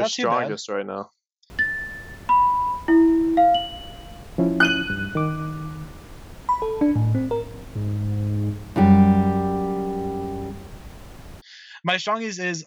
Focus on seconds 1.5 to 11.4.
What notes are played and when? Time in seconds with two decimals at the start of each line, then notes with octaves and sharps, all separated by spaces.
1.59 A6
2.29 B5
2.88 E4
3.37 F5
3.54 F#7
4.38 F3 C#4 E4
4.60 F#6 D#7 F#7
4.90 G2
5.15 D#3 D6
6.49 B5
6.62 A4
6.81 D4
6.96 A2
7.15 C4
7.31 A#4
7.75 G#2
8.76 F#2 G3 G4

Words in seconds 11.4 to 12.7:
My strongest is